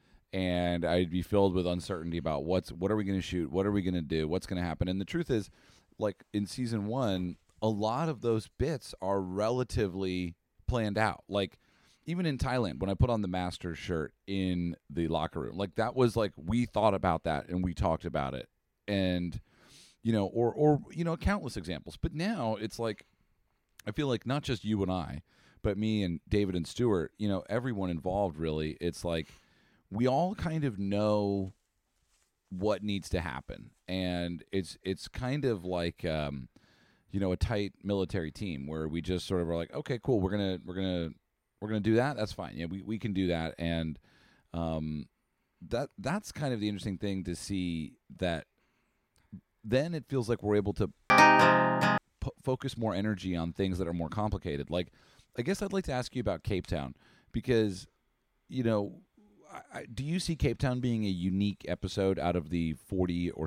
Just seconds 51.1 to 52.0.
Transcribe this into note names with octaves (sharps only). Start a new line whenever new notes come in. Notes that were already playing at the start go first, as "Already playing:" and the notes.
Already playing: C3 G#3 G4
D#4
C3 F3 G#3
C3 F3 G#3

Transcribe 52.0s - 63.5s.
p- focus more energy on things that are more complicated. Like, I guess I'd like to ask you about Cape Town because, you know, I, do you see Cape Town being a unique episode out of the 40 or